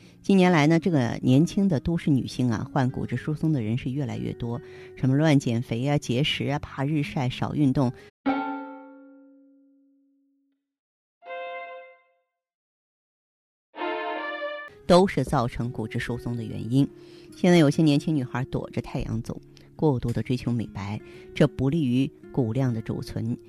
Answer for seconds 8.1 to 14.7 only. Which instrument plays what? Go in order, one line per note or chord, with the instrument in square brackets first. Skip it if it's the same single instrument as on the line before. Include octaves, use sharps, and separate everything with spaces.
[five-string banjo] C#4 A4 C5 G5 A5
[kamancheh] C5 F5
[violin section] D#4 F4 A4
D5